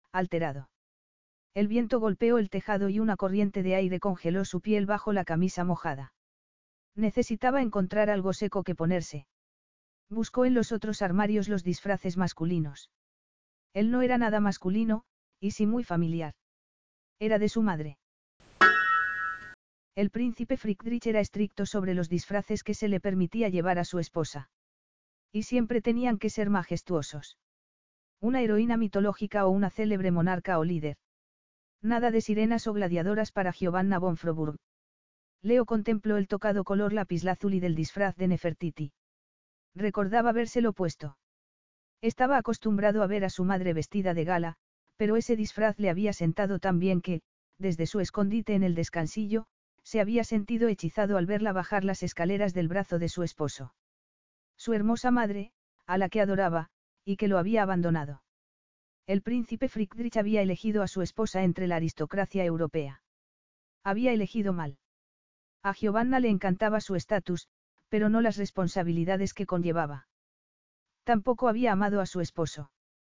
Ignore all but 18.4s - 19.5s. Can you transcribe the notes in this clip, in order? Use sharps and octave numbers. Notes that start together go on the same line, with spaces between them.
E6 F#6 G#6 A#6